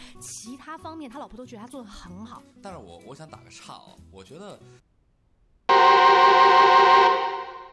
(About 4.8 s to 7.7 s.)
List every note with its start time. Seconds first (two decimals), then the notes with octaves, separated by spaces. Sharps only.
5.69 F#4 G4 A#4 C5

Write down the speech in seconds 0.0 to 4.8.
其他方面他老婆都觉得他做的很好。但是我我想打个岔哦，我觉得